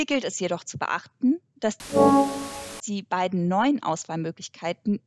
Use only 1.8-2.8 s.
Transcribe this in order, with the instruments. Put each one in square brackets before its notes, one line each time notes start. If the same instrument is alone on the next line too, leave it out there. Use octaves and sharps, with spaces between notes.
[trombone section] G2 D3 A3 C#4